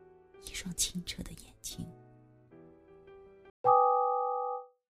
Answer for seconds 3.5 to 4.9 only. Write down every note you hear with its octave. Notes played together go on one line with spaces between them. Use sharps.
B4 G5 G#5 D6 D#6